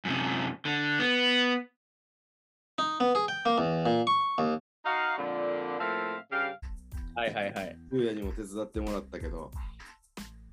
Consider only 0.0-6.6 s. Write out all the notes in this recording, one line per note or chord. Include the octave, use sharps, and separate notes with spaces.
F#2 C3
D3
B3
D#4
B3
G#4
G5
A#3
E2
A#2
C#6
D#2
D#4 F#4 F5
F2 A#2 D3
A2 F3 A#3 C4 E5 F5
G2 C#3 G4 F5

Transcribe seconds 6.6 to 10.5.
はいはいはい。ゆうやにも手伝ってもらったけど、